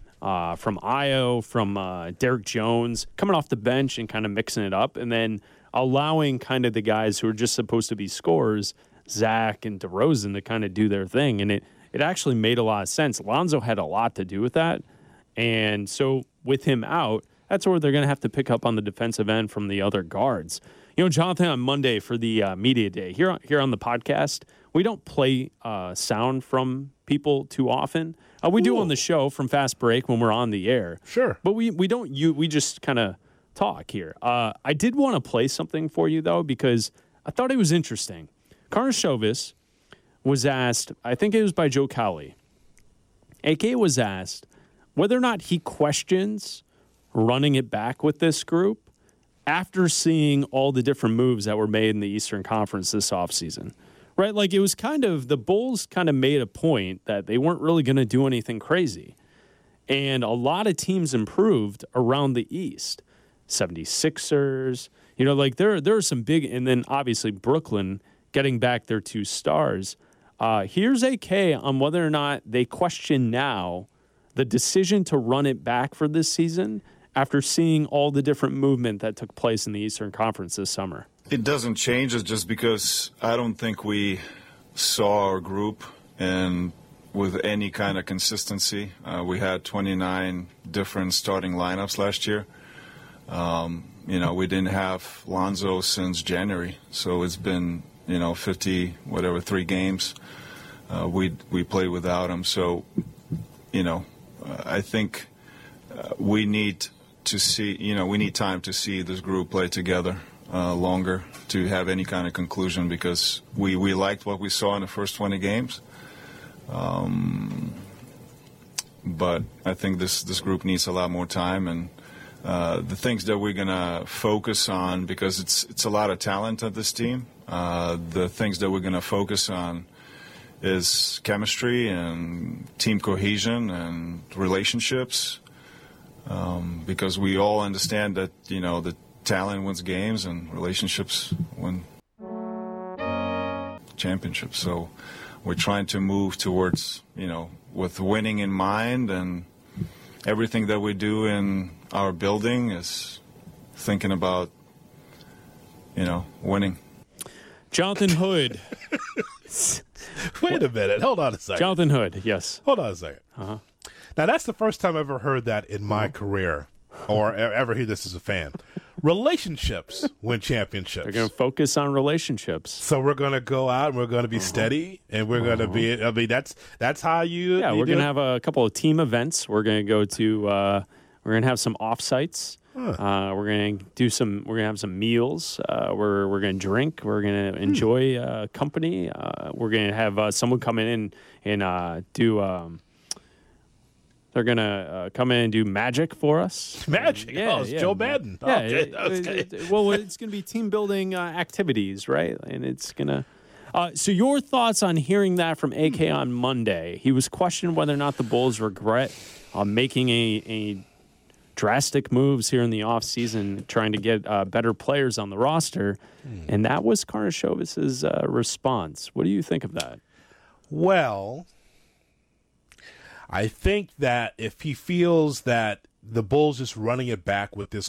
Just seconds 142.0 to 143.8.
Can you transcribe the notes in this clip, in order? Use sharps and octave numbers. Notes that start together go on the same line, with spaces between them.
F#3 A3
F#2 A#3 C4 C#4 A#4 D#5